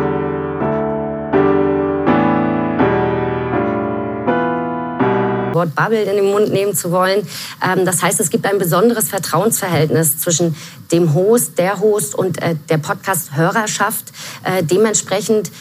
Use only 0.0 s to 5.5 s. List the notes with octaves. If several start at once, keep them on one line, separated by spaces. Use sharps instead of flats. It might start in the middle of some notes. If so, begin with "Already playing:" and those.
Already playing: E2 D3 G3
D2 D3 A3 E4 A4
E2 D3 G3 D4 G4
A2 E3 B3 D4
E2 B2 G3
A2 G3 D4 F4
E3 B3 F4 B4
C2 B2 G3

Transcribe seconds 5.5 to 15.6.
Wort Bubble in den Mund nehmen zu wollen. Ähm, das heißt, es gibt ein besonderes Vertrauensverhältnis zwischen dem Host, der Host und äh, der Podcast-Hörerschaft. Äh, dementsprechend